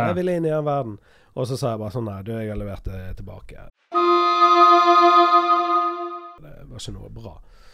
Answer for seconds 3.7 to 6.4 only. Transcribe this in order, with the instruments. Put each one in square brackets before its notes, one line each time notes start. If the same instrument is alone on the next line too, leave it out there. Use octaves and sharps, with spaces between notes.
[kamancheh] F4 [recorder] D#6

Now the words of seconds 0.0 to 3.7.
Jeg ville inn i den verden. Og så sa jeg bare sånn Nei, du, jeg har levert det tilbake.